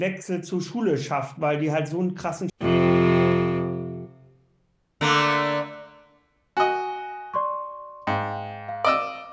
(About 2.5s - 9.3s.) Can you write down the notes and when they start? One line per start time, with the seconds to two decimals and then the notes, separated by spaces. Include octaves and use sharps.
2.62 F2 C3
5.01 D3 A3 A#3
6.57 F#4 D#5 G#5
7.34 D5 C6 C#6
8.07 G#2 F5 G5
8.69 F5
8.84 D5 D#5 E6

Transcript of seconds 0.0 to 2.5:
Wechsel zur Schule schafft, weil die halt so einen krassen